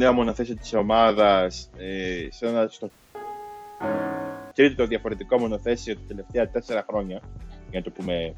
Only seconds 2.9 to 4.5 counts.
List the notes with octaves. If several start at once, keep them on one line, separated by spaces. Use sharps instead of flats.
G#4
E2 G#2 C#4